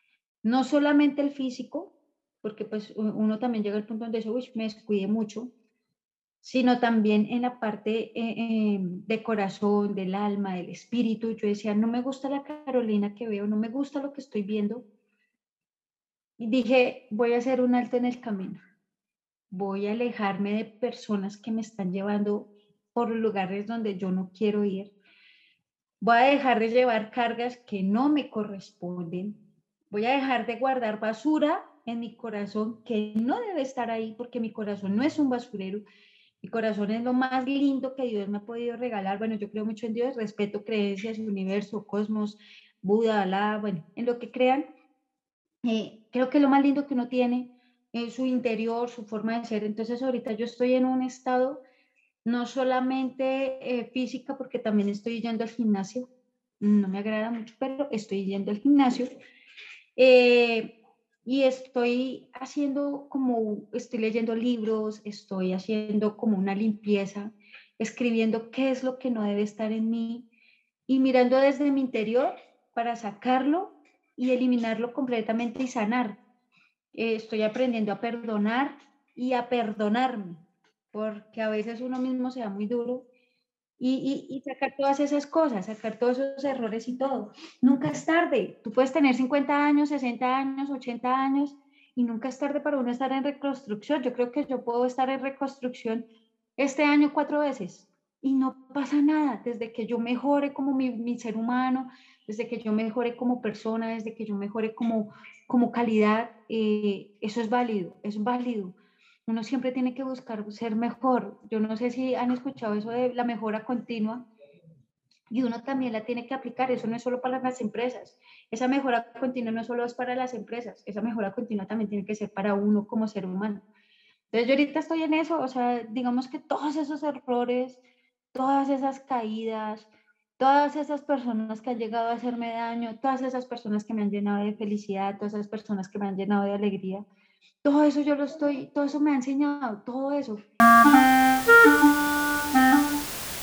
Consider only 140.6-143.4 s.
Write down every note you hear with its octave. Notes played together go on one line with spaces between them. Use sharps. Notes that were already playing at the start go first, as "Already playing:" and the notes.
Already playing: A#3
D4
C4
A#4
D4
D4
C4
D4